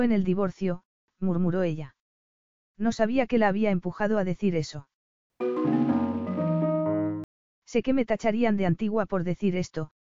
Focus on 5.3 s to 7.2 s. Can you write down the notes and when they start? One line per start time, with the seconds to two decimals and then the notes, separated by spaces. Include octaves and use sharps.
5.40 B3 F#4
5.57 D#4
5.64 C#3 A#3
5.73 B3
5.89 F#2 A#3
6.13 F#2
6.27 F#3
6.37 E3 D#4
6.62 D#4
6.86 G#2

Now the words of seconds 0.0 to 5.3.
en el divorcio, murmuró ella. No sabía que la había empujado a decir eso.